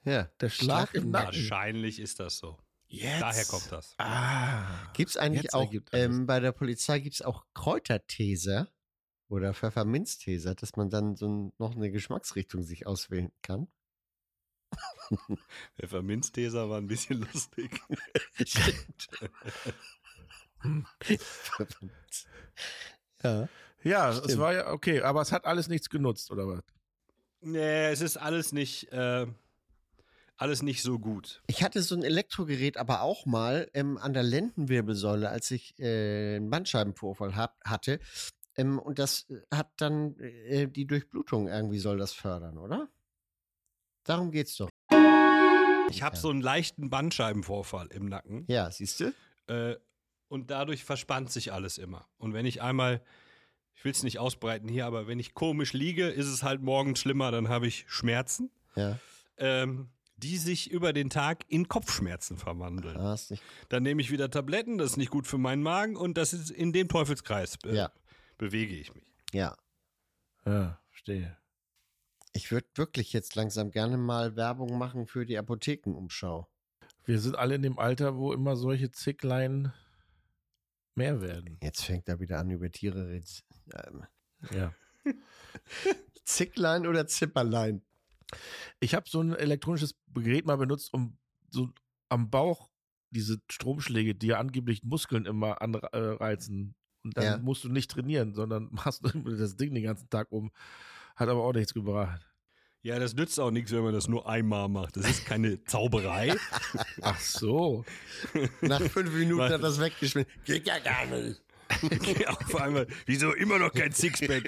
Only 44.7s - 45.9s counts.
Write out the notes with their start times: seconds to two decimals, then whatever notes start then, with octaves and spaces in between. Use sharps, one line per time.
44.92 D#4 F#4 G#5